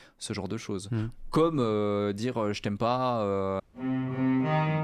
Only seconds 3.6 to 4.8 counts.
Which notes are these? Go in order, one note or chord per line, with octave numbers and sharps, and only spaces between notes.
C3
C3
D#3